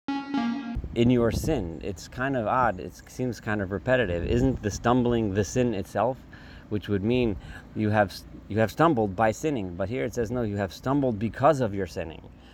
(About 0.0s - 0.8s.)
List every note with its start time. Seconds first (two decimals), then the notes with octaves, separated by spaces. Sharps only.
0.08 C#4
0.33 C#4
0.37 A#3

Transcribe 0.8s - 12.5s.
in your sin. It's kind of odd. It seems kind of repetitive. Isn't the stumbling the sin itself? Which would mean you have you have stumbled by sinning. But here it says no, you have stumbled because of your sinning.